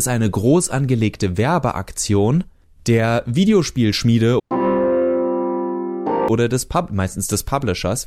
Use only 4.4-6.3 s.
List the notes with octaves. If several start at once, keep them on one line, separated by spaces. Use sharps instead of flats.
G3 C4 F4
F3 A#3 D4 G4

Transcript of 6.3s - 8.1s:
oder des Pub meistens des Publishers,